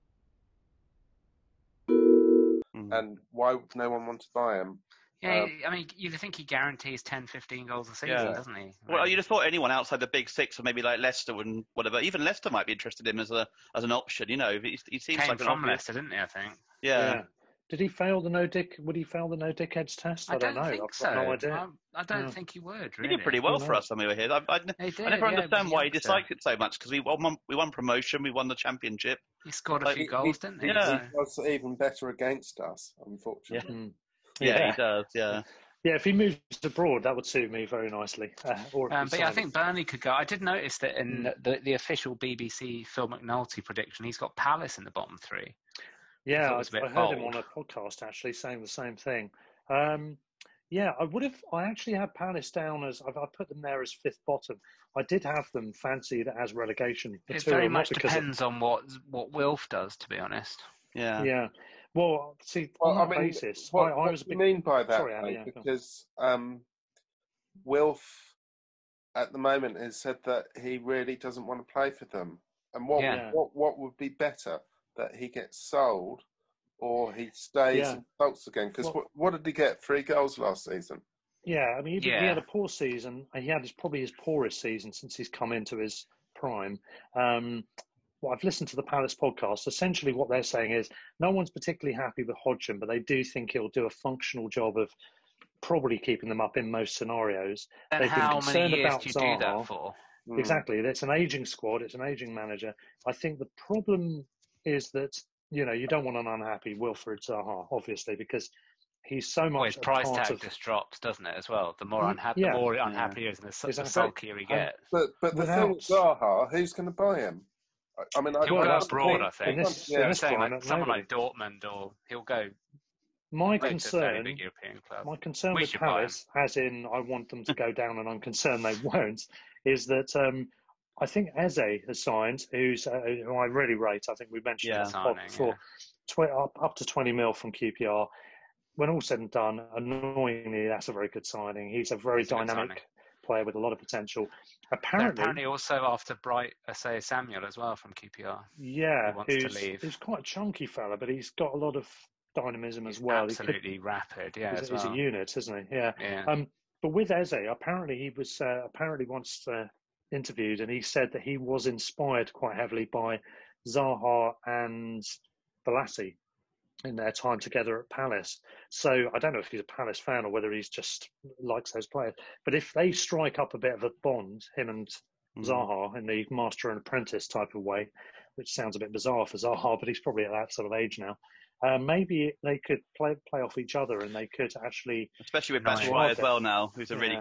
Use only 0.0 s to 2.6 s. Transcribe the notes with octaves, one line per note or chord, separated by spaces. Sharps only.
B3 E4 F#4 A4 A#4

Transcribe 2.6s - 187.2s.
Mhm. And why would no one want to buy him? Yeah, Um, I mean, you think he guarantees 10, 15 goals a season, Yeah. doesn't he? Well, you'd have thought anyone outside the big six, or maybe like Leicester and whatever. Even Leicester might be interested in him as a as an option. You know, he, he seems Came like an from obvious. Leicester, didn't he? I think. Yeah. Did he fail the no dick? Would he fail the no dickheads test? I, I don't know. think I've so. got no idea. I, I don't Yeah. think he would. He did pretty well for us when we were here. I, I, He did, I never yeah, understand why he youngster. disliked it so much because we won we won promotion, we won the championship. He scored a Like, few he- goals, didn't he? yeah. He was even better against us, unfortunately. Mm. Yeah, he does. Yeah. Yeah, if he moves abroad, that would suit me very nicely. Uh, Um, but yeah, I think Burnley could go. I did notice that in Hmm. the, the official BBC Phil McNulty prediction, he's got Palace in the bottom three. Yeah, I, was a bit I heard him on a podcast actually saying the same thing. Um, yeah, I would have. I actually had Palace down as I've, I put them there as fifth bottom. I did have them fancied as relegation It material, very much because of- depends on what what Wilf does, to be honest. Yeah. yeah. Well, see, Well, on I that mean, basis, what, I, I what was a do you bit. mean by that? Sorry, Ali, mate? yeah, because um, Wilf, at the moment, has said that he really doesn't want to play for them. And what Yeah. what what would be better that he gets sold, or he stays Yeah. and sulks again? Because Well- what, what did he get? Three goals last season. Yeah, I mean, he, he had a poor season. He had his, probably his poorest season since he's come into his prime. Um, well, I've listened to the Palace podcast. Essentially, what they're saying is no one's particularly happy with Hodgson, but they do think he'll do a functional job of probably keeping them up in most scenarios. And They've been how many concerned years about do you do that for? Mm. Exactly. It's an aging squad. It's an aging manager. I think the problem is that you know you don't want an unhappy Wilfred Zaha, obviously, because he's so Well, much his price tag of. just drops, doesn't it? As well, the more Mm, unhappy, yeah. the more unhappy he is, and the, su- the sulkier he And- gets. But but the thing with Zaha, who's going to buy him? I mean, I, He'll I- go abroad, I think. In this, Yeah. in this Saying like someone maybe. like Dortmund, or he'll go my go to a fairly concern, big European club. my concern We with should buy Palace, as in I want them to go down, and I'm concerned they won't, is that um, I think Eze has signed, who's uh, who I really rate. I think we mentioned Yeah. this pod Signing, before. Tw- up, up to 20 mil from QPR. When all said and done, annoyingly, that's a very good signing. He's a very It's dynamic signing. Player with a lot of potential. They're Apparently, apparently also after Bright Osayi Samuel as well from QPR. yeah, he wants to who's, leave. who's quite a chunky fella, but he's got a lot of dynamism as well. He could- Absolutely rapid, yeah, he's, as he's a unit, isn't he? Yeah. Yeah. Um, but with Eze, apparently he was uh, apparently once uh, interviewed, and he said that he was inspired quite heavily by Zaha and Bolasie in their time together at Palace. So I don't know if he's a Palace fan or whether he's just likes those players. But if they strike up a bit of a bond, him and Mm. Zaha in the master and apprentice type of way, which sounds a bit bizarre for Zaha, but he's probably at that sort of age now. Uh, maybe they could play play off each other, and they could actually. Especially with Nice. Batshuayi as well now, who's a really Yeah.